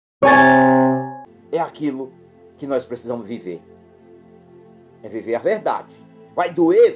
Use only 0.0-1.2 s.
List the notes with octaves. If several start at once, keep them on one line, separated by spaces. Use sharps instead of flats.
C3 C#5 G#5 A6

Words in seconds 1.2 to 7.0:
é aquilo que nós precisamos viver. É viver a verdade. Vai doer?